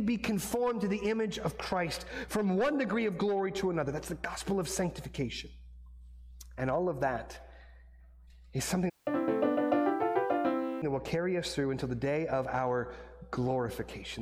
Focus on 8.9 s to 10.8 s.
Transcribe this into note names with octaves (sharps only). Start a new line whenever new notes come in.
D4
C4 E4
A3 C4
B3 D4
B3 D4
D4 F4
E4 G4
F4 A4
G4 B4
D4 F4
C4 E4